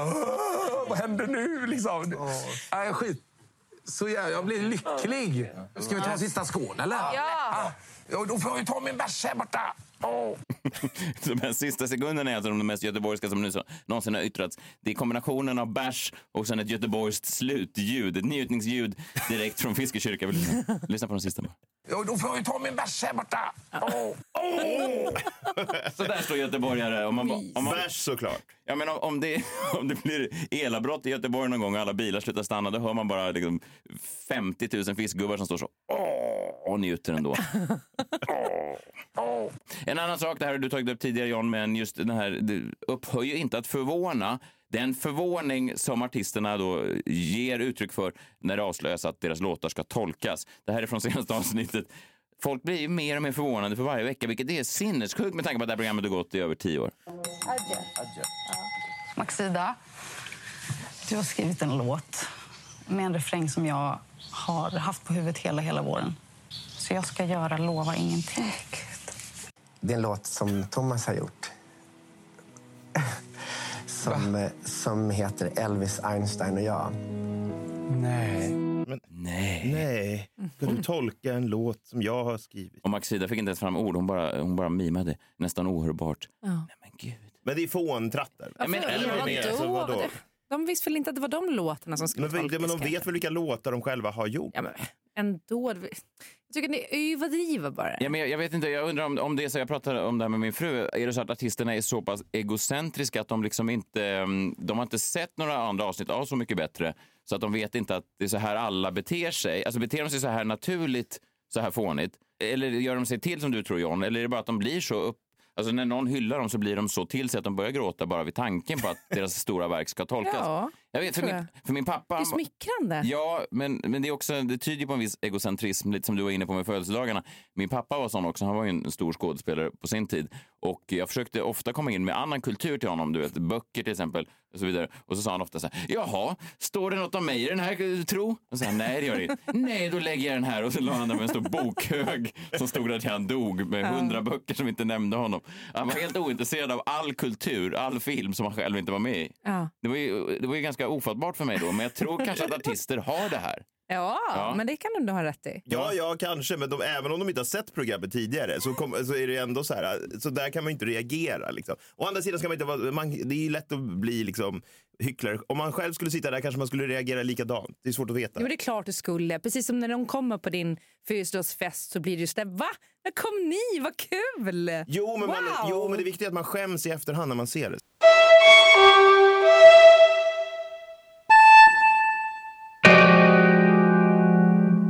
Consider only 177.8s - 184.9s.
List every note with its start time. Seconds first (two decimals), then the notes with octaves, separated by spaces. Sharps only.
178.03 E5
178.42 C#6
178.77 G4
179.10 G4
179.44 E5
181.30 A5
182.85 F3 G#3 F#4 G4 D5 D#5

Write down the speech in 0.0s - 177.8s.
"Åh, Vad händer nu? Liksom. Nej, skit. Så jag, jag blir lycklig. Ska vi ta en sista skål, eller? Ja. Ja, då får jag ta min bärs här borta. De här sista sekunderna är alltså de mest göteborgska som nu så, någonsin har yttrats. Det är kombinationen av bärs och sen ett göteborgskt slutljud, ett njutningsljud direkt från Fiskekyrka. Lyssna, på de sista. bara. Ja, då får jag ta min bärs här borta. Oh. Så där står göteborgare. Om man, om man, Bärs såklart. Ja, men om, om, det, om det blir elavbrott i Göteborg någon gång och alla bilar slutar stanna, då hör man bara liksom 50 000 fiskgubbar som står så åh, och njuter ändå. En annan sak, det här har du tagit upp tidigare John, men just den här, det ju inte att förvåna. Den förvåning som artisterna då ger uttryck för när det avslöjas att deras låtar ska tolkas. Det här är från senaste avsnittet. Folk blir ju mer och mer förvånade för varje vecka, vilket är sinnessjukt med tanke på att det här programmet har gått i över tio år. Adjö. Maxida, du har skrivit en låt med en refräng som jag har haft på huvudet hela, hela våren. Så jag ska göra Lova ingenting. Det är en låt som Thomas har gjort. Som, eh, som heter Elvis, Einstein och jag. Nej. Men, nej. Nej. Ska du tolka en låt som jag har skrivit? Och Maxida fick inte ens fram ord, hon bara, hon bara mimade. Nästan ohörbart. Ja. Men det är fåntrattar. Ja, men, Eller vadå? mer, alltså, vadå? De visste väl inte att det var de låtarna som skulle Men, tolkas? men de kanske? vet väl vilka låtar de själva har gjort? Ja, men ändå. Jag tycker ni överdriver bara. Ja, men jag, jag vet inte, jag undrar om, om det är så, jag pratade om det här med min fru, är det så att artisterna är så pass egocentriska att de liksom inte, mm, de har inte sett några andra avsnitt av Så mycket bättre, så att de vet inte att det är så här alla beter sig. Alltså beter de sig så här naturligt, så här fånigt? Eller gör de sig till som du tror John? Eller är det bara att de blir så upp Alltså när någon hyllar dem så blir de så till sig att de börjar gråta bara vid tanken på att deras stora verk ska tolkas. Ja, jag vet, för min, jag. för min pappa... Det är smickrande. Ja, men, men det, är också, det tyder på en viss egocentrism, lite som du var inne på med födelsedagarna. Min pappa var sån också, han var ju en stor skådespelare på sin tid. Och jag försökte ofta komma in med annan kultur till honom, du vet, böcker till exempel. Och så vidare. Och så sa han ofta så här, jaha, står det något om mig i den här eh, tro? Och så han, nej det gör det inte. Nej, då lägger jag den här. Och så la han där med en stor bokhög som stod där till han dog med hundra böcker som inte nämnde honom. Han var helt ointresserad av all kultur, all film som han själv inte var med i. Det var ju, det var ju ganska ofattbart för mig då, men jag tror kanske att artister har det här. Ja, Ja. men det kan du ha rätt i. Ja, ja, kanske. Men de, även om de inte har sett programmet tidigare så, kom, så är det ändå så här. Så där kan man inte reagera. Liksom. Å andra sidan ska man inte vara, man, det är ju lätt att bli liksom, hycklare. Om man själv skulle sitta där kanske man skulle reagera likadant. Det är svårt att veta. Jo, det är klart du skulle. Precis som när de kommer på din födelsedagsfest så blir det just det. Va? När kom ni? Vad kul! Jo men, wow. man, jo, men det viktiga är att man skäms i efterhand när man ser det.